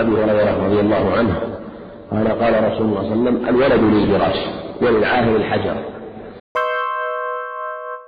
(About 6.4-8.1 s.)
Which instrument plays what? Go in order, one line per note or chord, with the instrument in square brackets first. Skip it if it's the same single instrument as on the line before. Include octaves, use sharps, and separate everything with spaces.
[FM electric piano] B4 D#5 C6 C#6 E6 G6